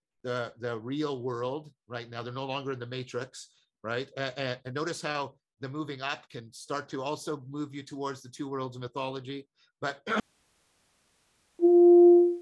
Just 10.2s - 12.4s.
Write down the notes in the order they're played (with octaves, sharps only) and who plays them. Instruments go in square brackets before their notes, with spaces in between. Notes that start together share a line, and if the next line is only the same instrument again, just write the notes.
[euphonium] F4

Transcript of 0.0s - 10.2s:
the, the real world right now. They're no longer in the matrix, right? And, and notice how the moving up can start to also move you towards the two worlds of mythology. But